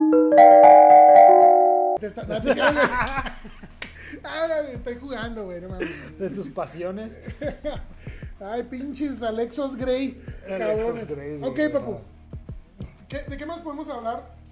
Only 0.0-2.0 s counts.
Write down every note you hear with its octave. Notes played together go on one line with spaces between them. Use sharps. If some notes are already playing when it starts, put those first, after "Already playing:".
Already playing: D#4
B4
D5
F5 G5
D5
F#5 G#5
D5
D5 F#5
D5
F5 G5
F#4
F5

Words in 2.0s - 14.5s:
Te está... no te creas, güey. Ay, estoy jugando, güey, no mames. De tus pasiones. Ay, pinches Alexos Grey. Alexos. Grey, ok, güey, papu. ¿Qué- ¿De qué más podemos hablar